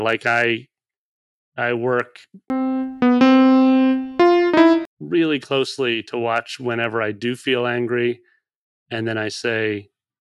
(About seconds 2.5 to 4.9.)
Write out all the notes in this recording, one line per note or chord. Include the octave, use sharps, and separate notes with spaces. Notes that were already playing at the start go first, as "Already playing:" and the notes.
Already playing: C4
B3
C4
F4
D#4
E4